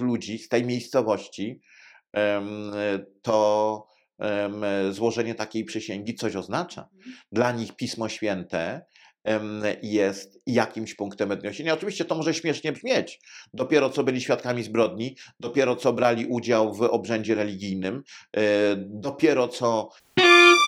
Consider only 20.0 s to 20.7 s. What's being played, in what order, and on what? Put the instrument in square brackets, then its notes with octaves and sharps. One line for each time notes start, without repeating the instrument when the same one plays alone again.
[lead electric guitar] F#4
[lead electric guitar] F4 [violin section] D6